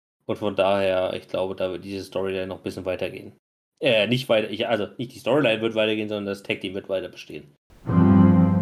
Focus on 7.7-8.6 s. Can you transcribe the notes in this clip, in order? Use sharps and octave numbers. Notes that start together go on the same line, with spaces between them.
E2 G2 F3 G3 C4